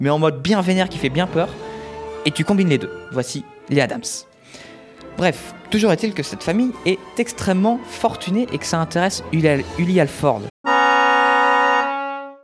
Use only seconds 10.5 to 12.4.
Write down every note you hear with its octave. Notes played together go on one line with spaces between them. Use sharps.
B3 C#4 A#5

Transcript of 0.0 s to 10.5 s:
mais en mode bien vénère qui fait bien peur, et tu combines les deux. Voici les Adams. Bref, toujours est-il que cette famille est extrêmement fortunée et que ça intéresse Uli Alford,